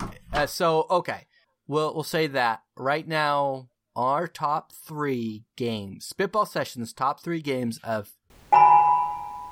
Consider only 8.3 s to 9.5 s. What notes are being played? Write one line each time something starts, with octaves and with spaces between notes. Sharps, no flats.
G#5 A#5 B5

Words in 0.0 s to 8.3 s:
uh, so okay, we'll we'll say that right now. Our top three games, Spitball Sessions' top three games of